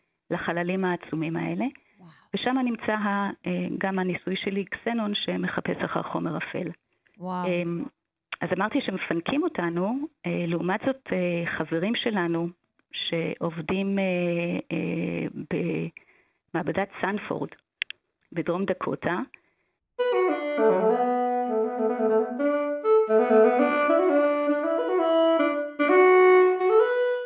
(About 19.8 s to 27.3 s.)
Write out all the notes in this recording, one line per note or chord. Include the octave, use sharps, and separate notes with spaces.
B4
F#4
D4
A3
F#3
A3
B3
A3
B3
A3
B3
A3
A3
B3
D4
A4
A3
B3
A3
B3
D4
E4
F#4
D4
D4
E4
B4
F#4
E4
D4
D4
F#4
F#4
A4
B4